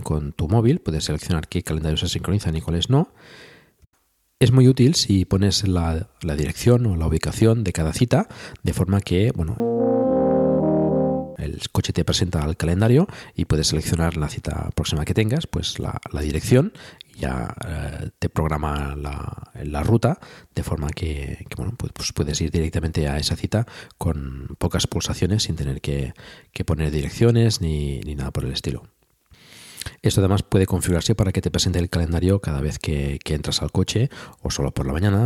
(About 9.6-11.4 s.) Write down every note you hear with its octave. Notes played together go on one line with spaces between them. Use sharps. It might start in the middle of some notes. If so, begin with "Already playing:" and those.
Already playing: A#2 A#3
C4
D#2 D#3 G3
D#4
C4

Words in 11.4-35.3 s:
el coche te presenta al calendario y puedes seleccionar la cita próxima que tengas, pues la, dirección, ya eh, te programa la, ruta, de forma que, bueno, pues, pues, puedes ir directamente a esa cita con pocas pulsaciones sin tener que, poner direcciones ni nada por el estilo. Esto además puede configurarse para que te presente el calendario cada vez que, entras al coche, o solo por la mañana